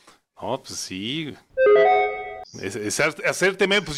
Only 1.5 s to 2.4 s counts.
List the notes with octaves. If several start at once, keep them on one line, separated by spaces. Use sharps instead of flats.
C5
G#4
E5
F#5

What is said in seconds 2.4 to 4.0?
es, es hacerte meme, pues